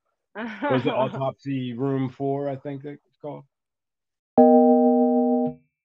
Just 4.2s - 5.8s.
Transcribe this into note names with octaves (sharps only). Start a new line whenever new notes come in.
B3 A#4 D#5 G5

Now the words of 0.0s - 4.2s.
Was it Autopsy Room Four? I think it's called.